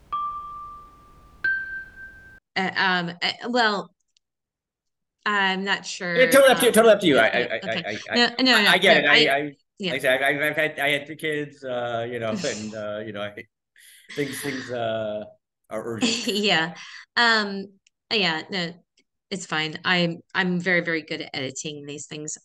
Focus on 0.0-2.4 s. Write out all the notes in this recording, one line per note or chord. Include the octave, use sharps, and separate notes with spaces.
D6
G6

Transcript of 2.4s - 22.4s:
Uh, um, uh, well, I'm not sure. Yeah, totally up to you. Totally up to you. I, I, okay. I, I, no, no, no. I get no, it. I, I, yeah. Like I said, I, have had I had three kids, uh, you know, and uh, you know, I things things uh are urgent. yeah. Um yeah, no, it's fine. I'm I'm very, very good at editing these things.